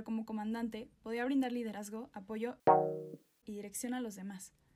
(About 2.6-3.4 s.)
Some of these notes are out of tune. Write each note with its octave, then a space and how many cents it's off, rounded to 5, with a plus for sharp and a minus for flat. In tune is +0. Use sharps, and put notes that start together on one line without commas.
D#3 +0 F#3 +0